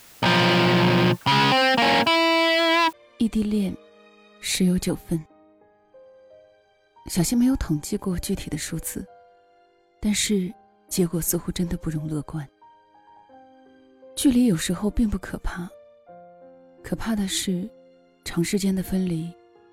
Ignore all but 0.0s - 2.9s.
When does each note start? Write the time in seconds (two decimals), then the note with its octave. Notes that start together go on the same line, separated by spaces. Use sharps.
0.23 B1 F3
1.27 C#3 G#3
1.52 C4
1.78 A#3 C#4
2.07 E4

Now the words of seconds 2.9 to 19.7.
异地恋。十有九分，小溪没有统计过具体的数字，但是结果似乎真的不容乐观。距离有时候并不可怕，可怕的是长时间的分离，